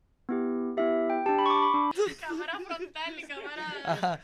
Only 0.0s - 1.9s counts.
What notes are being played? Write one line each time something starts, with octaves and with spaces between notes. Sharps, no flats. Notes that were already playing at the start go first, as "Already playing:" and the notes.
B3 E4 G4
B3 E4 G4 E5
G5
D4 G4 A5
B5
C#6
D6
B5
D4